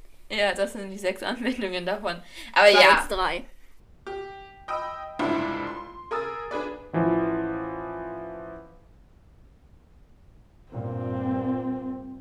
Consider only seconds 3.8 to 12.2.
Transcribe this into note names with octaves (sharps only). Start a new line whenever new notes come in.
G4
D#5 G5 B5 D#6 E6
F1 C#2 G2 D4 E4 C5
C6
G#4 A#4 D#6 E6 A6
D4 G#4 B4 D5
A1 E3 F3
G2 A#2 C4